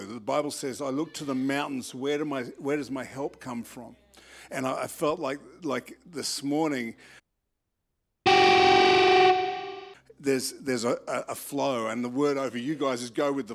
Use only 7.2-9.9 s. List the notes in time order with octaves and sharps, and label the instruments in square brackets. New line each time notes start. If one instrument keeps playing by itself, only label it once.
[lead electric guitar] F#4 G4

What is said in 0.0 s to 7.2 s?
The Bible says, "I look to the mountains. Where do my where does my help come from?" And I, I felt like like this morning